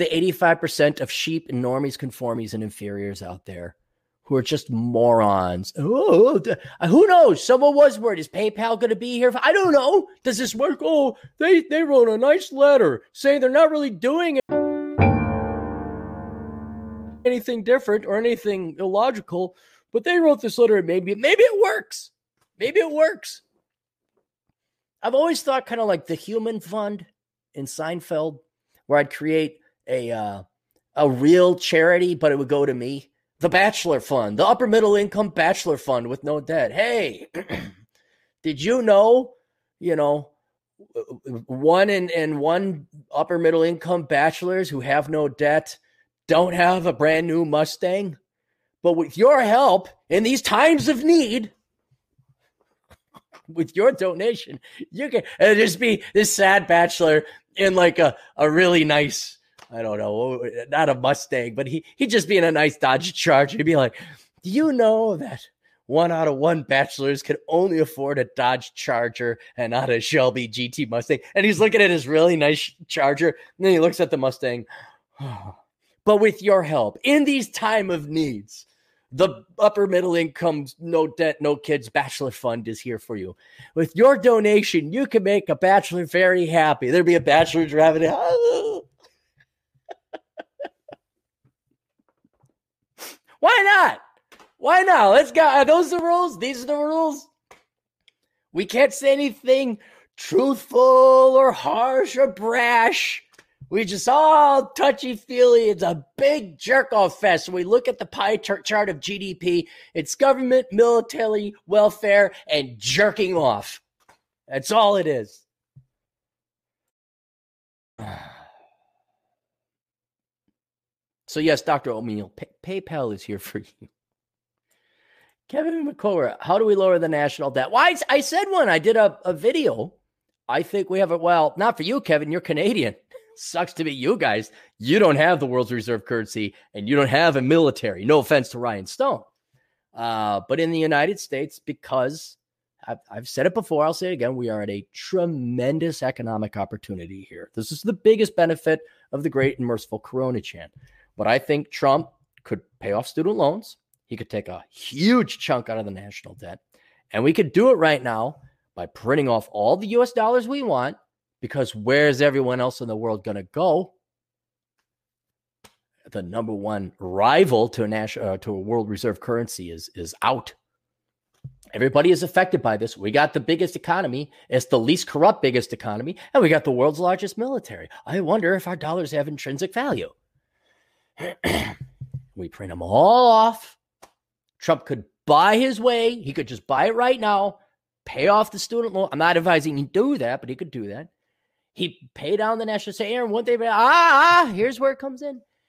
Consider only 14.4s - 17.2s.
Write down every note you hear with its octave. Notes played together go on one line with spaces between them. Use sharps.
D4 F#4
G1 D#2 A2 G5 D7